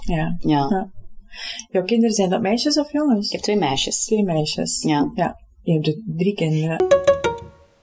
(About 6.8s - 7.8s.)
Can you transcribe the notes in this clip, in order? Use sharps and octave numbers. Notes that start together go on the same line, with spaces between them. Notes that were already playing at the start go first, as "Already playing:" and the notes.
Already playing: F#4
C#5
C#5
A#4